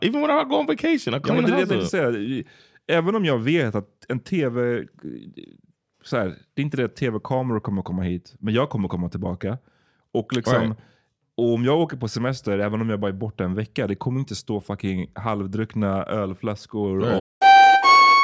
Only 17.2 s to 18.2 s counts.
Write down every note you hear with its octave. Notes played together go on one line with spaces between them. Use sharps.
G5
C#6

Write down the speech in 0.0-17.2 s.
Even when I go on vacation, I Ja, clean men the house tänkte up. säga. Även om jag vet att en tv... Så här, det är inte det att tv-kameror kommer komma hit, men jag kommer komma tillbaka. Och liksom... Right. Och om jag åker på semester, även om jag bara är borta en vecka, det kommer inte stå fucking halvdruckna ölflaskor Nej.